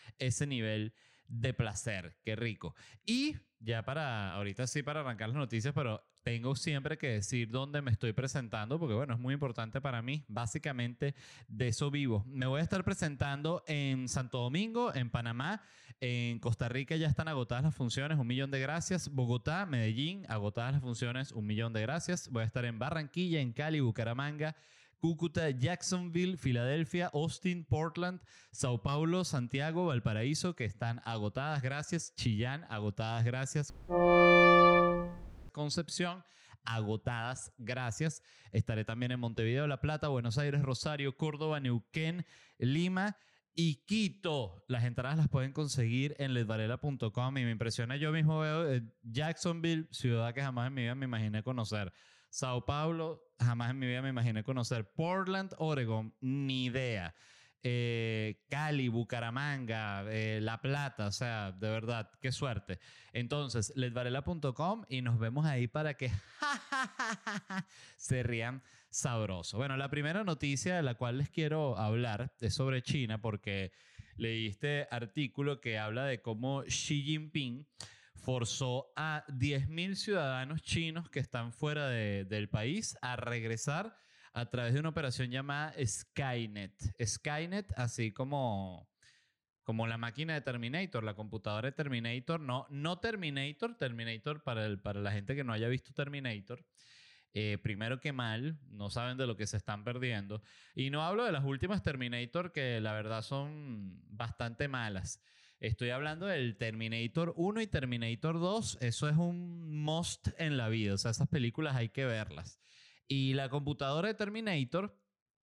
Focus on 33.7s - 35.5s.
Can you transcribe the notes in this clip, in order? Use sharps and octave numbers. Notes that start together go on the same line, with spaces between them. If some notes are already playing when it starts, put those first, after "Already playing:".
F3 D5